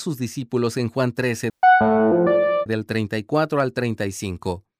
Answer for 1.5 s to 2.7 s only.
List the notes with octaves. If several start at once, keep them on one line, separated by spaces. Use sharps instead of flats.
F#5
A2
F3
D5